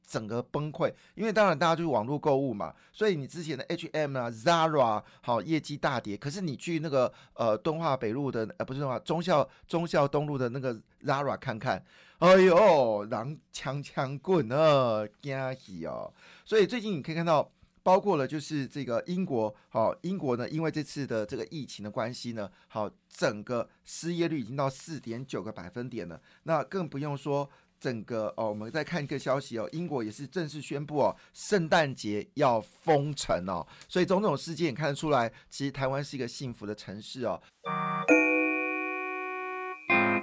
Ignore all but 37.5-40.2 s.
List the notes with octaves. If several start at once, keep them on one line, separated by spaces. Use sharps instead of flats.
D#3 F#3 D6
D#4 F#4 B4 E5 D7 D#7
A2 G#3 C4 F4 G5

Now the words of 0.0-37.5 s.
整个崩溃，因为当然大家就是网络购物嘛，所以你之前的 H&M 啊、Zara 好业绩大跌，可是你去那个呃敦化北路的呃不是敦化忠孝忠孝东路的那个 Zara 看看，哎呦，狼枪枪棍啊，惊喜哦！所以最近你可以看到，包括了就是这个英国，好英国呢，因为这次的这个疫情的关系呢，好整个失业率已经到四点九个百分点了，那更不用说。整个哦，我们再看一个消息哦，英国也是正式宣布哦，圣诞节要封城哦，所以种种事件看得出来，其实台湾是一个幸福的城市哦。